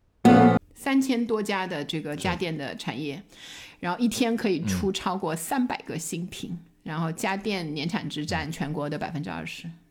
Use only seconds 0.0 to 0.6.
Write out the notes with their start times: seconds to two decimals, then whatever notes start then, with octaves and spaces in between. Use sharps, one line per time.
0.24 A#2 F3 A3 B3 C#4 F4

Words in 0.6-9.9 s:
三千多家的这个家电的产业，然后一天可以出超过三百个新品，然后家电年产值占全国的百分之二十，